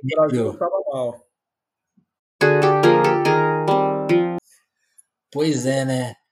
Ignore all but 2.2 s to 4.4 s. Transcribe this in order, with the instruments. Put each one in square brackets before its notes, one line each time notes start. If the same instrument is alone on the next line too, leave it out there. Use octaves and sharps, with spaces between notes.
[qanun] D3 F#4 G#4
G4 A4
F3 A#3 G#4 A#4
G4 A4
D#3 G#4 A#4
G3 C4
F3